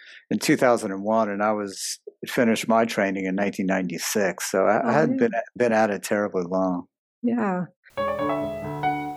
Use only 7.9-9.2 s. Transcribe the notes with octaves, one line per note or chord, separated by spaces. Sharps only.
E1 C#5
D5
D2 D3 C#5
E5
E1
D2 D3
D2 F#5